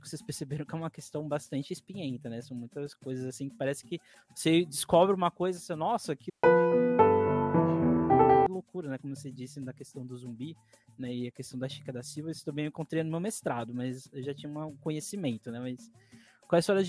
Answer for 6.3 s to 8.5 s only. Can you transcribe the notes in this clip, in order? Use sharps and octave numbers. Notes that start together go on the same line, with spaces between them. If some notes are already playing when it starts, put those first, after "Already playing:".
F3 B4
B3
G2 A4
G1
E3
E2
C3 G4
A4
G4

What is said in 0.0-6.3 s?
que vocês perceberam que é uma questão bastante espinhenta, né? São muitas coisas assim que parece que você descobre uma coisa, você, nossa, que